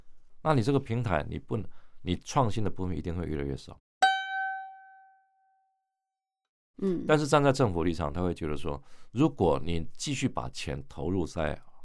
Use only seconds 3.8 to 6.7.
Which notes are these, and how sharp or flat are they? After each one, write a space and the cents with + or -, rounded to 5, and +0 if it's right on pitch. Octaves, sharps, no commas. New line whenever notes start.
G5 -35